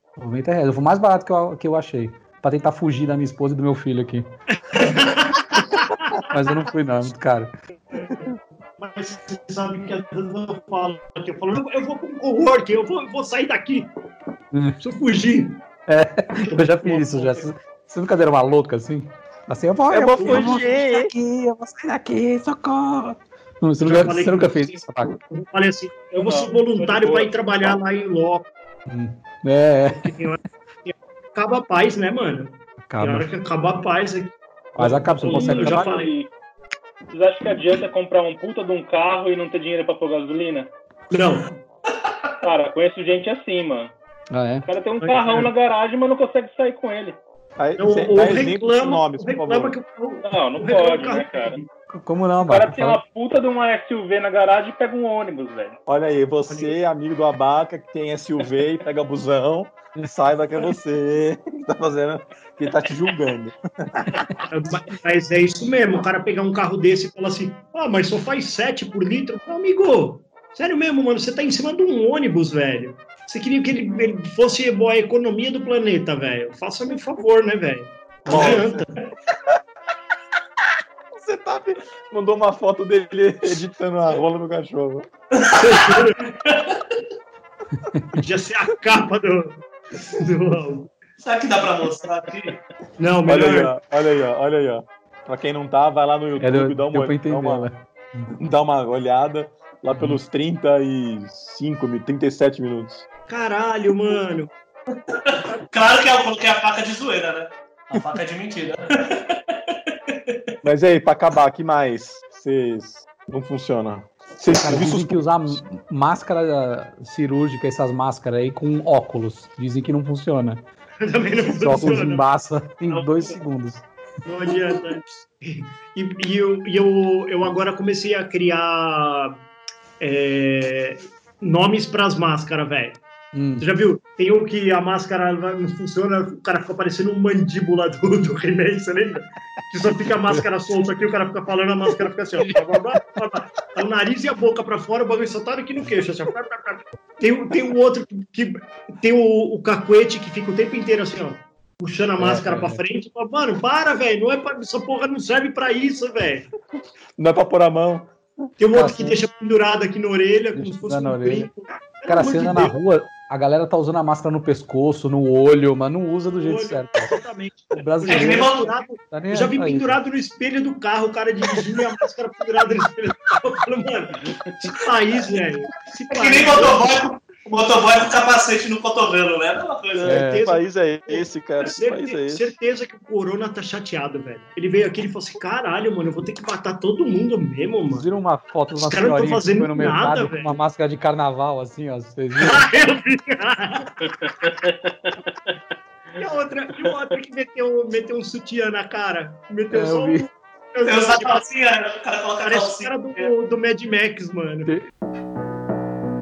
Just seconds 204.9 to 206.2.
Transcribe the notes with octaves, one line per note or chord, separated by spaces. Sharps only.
B1
B2 B3
B1
B2 B3